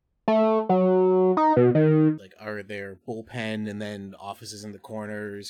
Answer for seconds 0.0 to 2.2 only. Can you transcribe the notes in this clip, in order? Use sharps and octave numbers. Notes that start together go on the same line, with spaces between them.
A3
F#3
D#4
B2
D#3